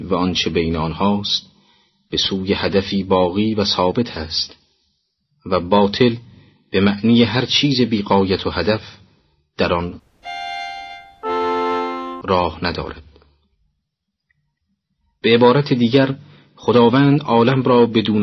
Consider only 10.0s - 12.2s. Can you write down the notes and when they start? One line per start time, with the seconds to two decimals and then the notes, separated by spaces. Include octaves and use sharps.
10.24 F5 G5
11.24 C4 F4 A4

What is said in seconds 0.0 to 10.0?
و آنچه بین آنهاست به سوی هدفی باقی و ثابت است و باطل به معنی هر چیز بیقایت و هدف در آن